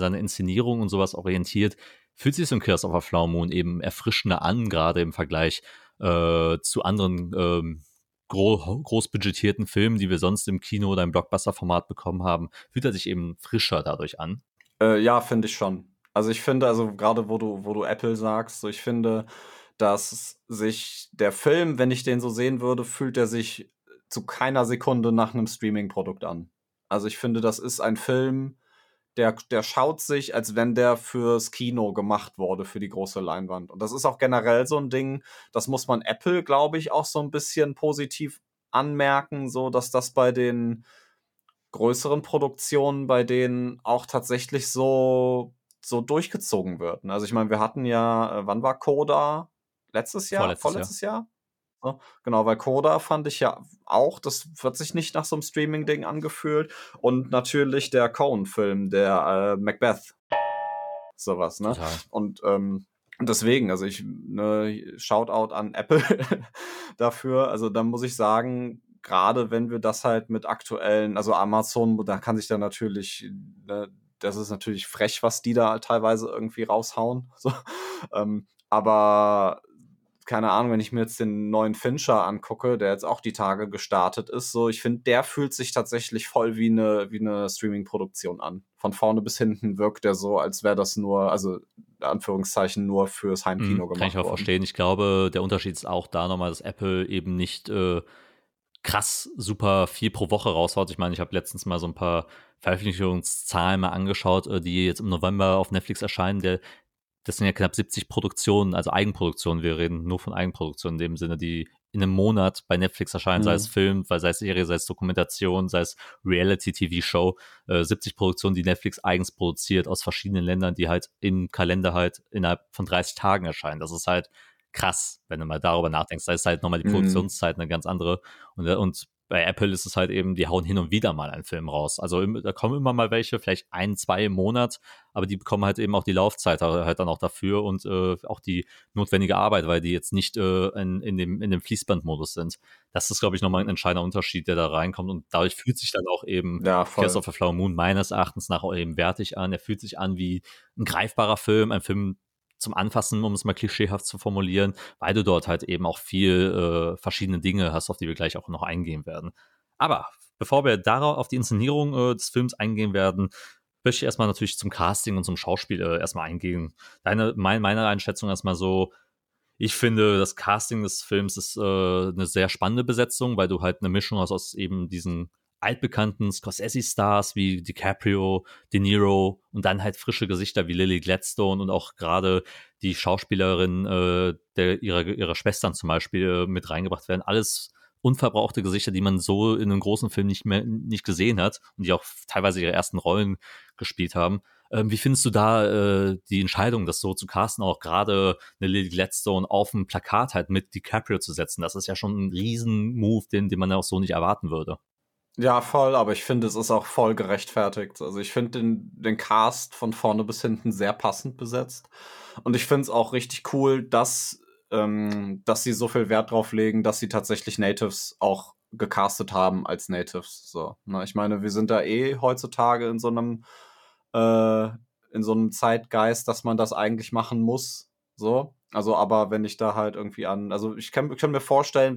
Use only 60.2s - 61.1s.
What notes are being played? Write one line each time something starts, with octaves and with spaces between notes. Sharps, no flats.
D5 E5 G#5 A#5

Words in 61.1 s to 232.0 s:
sowas, ne? Total. Und ähm, deswegen, also ich, ne, Shoutout an Apple dafür. Also da muss ich sagen, gerade wenn wir das halt mit aktuellen, also Amazon, da kann sich dann natürlich, ne, das ist natürlich frech, was die da teilweise irgendwie raushauen. So. Ähm, aber keine Ahnung, wenn ich mir jetzt den neuen Fincher angucke, der jetzt auch die Tage gestartet ist, so, ich finde, der fühlt sich tatsächlich voll wie eine, wie eine Streaming-Produktion an. Von vorne bis hinten wirkt er so, als wäre das nur, also, Anführungszeichen, nur fürs Heimkino mhm, gemacht Kann ich auch worden. verstehen. Ich glaube, der Unterschied ist auch da nochmal, dass Apple eben nicht, äh, krass super viel pro Woche raushaut. Ich meine, ich habe letztens mal so ein paar Veröffentlichungszahlen mal angeschaut, äh, die jetzt im November auf Netflix erscheinen. Der das sind ja knapp 70 Produktionen, also Eigenproduktionen. Wir reden nur von Eigenproduktionen in dem Sinne, die in einem Monat bei Netflix erscheinen, mhm. sei es Film, sei es Serie, sei es Dokumentation, sei es Reality-TV-Show. Äh, 70 Produktionen, die Netflix eigens produziert aus verschiedenen Ländern, die halt im Kalender halt innerhalb von 30 Tagen erscheinen. Das ist halt krass, wenn du mal darüber nachdenkst. Da ist halt nochmal die mhm. Produktionszeit eine ganz andere. Und, und bei Apple ist es halt eben, die hauen hin und wieder mal einen Film raus. Also da kommen immer mal welche, vielleicht ein, zwei im Monat, aber die bekommen halt eben auch die Laufzeit halt dann auch dafür und äh, auch die notwendige Arbeit, weil die jetzt nicht äh, in, in dem, in dem Fließbandmodus sind. Das ist, glaube ich, nochmal ein entscheidender Unterschied, der da reinkommt und dadurch fühlt sich dann auch eben ja, Curse of the Flower Moon meines Erachtens nach auch eben wertig an. Er fühlt sich an wie ein greifbarer Film, ein Film, zum Anfassen, um es mal klischeehaft zu formulieren, weil du dort halt eben auch viel äh, verschiedene Dinge hast, auf die wir gleich auch noch eingehen werden. Aber bevor wir darauf auf die Inszenierung äh, des Films eingehen werden, möchte ich erstmal natürlich zum Casting und zum Schauspiel äh, erstmal eingehen. Deine, mein, meine Einschätzung erstmal so, ich finde, das Casting des Films ist äh, eine sehr spannende Besetzung, weil du halt eine Mischung hast aus eben diesen altbekannten Scorsese-Stars wie DiCaprio, De Niro und dann halt frische Gesichter wie Lily Gladstone und auch gerade die Schauspielerin äh, der, ihrer, ihrer Schwestern zum Beispiel äh, mit reingebracht werden. Alles unverbrauchte Gesichter, die man so in einem großen Film nicht mehr nicht gesehen hat und die auch teilweise ihre ersten Rollen gespielt haben. Ähm, wie findest du da äh, die Entscheidung, das so zu casten, auch gerade eine Lily Gladstone auf dem Plakat halt mit DiCaprio zu setzen? Das ist ja schon ein Riesen-Move, den, den man ja auch so nicht erwarten würde. Ja, voll, aber ich finde, es ist auch voll gerechtfertigt. Also ich finde den, den Cast von vorne bis hinten sehr passend besetzt. Und ich finde es auch richtig cool, dass, ähm, dass sie so viel Wert drauf legen, dass sie tatsächlich Natives auch gecastet haben als Natives. So, ne? Ich meine, wir sind da eh heutzutage in so einem äh, in so einem Zeitgeist, dass man das eigentlich machen muss. So. Also, aber wenn ich da halt irgendwie an, also ich kann, kann mir vorstellen,